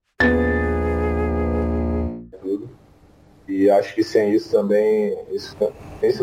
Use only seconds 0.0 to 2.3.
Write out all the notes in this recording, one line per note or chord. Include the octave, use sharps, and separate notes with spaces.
A#1 D#2 B3 G#4 A6